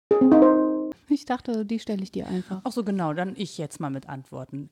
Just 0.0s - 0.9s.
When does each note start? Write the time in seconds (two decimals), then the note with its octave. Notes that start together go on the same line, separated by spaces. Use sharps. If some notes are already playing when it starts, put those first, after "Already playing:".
0.11 G#4
0.21 C4
0.32 D#4
0.42 C5